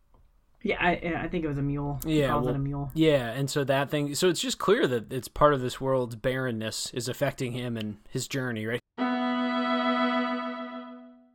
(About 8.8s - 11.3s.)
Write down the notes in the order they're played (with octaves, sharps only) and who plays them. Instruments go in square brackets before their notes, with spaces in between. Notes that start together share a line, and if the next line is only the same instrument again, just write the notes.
[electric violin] B3 E5